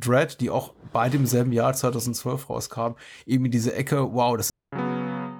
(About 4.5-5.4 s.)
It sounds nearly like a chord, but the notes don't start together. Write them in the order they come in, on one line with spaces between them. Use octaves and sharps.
C#3 F#3 B3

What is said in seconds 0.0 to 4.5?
Dread, die auch beide im selben Jahr 2012 rauskamen, eben in diese Ecke, wow, das